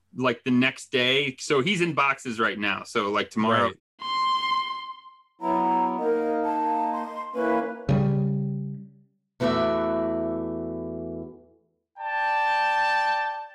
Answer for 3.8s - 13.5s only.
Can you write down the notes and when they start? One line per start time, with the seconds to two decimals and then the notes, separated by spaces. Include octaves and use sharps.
4.02 C6
5.41 F#3 B3 E4 A#5
5.99 A#3 D#4 A#4 D#5
6.44 A5
6.93 C6
7.34 E3 A#3 C#4 B4
7.89 C#3 G3
9.40 E2 E3 A3 F#4 D5 E5
11.99 D5 G5 A5